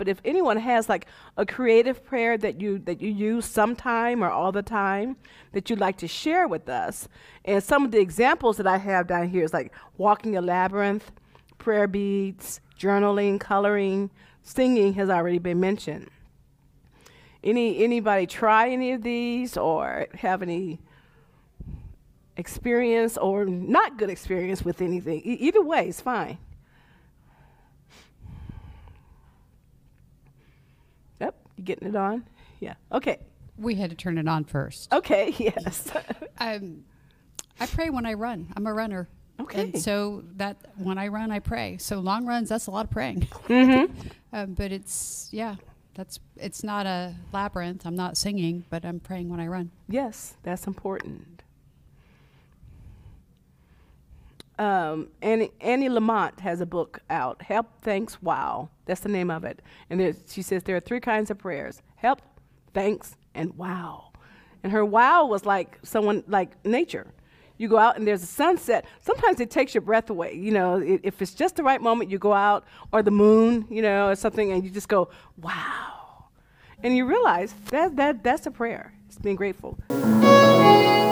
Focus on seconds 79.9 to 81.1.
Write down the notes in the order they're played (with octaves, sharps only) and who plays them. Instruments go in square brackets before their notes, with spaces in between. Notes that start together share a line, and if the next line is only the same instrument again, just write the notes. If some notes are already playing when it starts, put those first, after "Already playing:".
Already playing: [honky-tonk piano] C#3 B3 C#4
A2 A3
[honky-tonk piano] B2 B3 [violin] C#5
[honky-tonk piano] A2 A3
E3 E4
F#3
[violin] G#4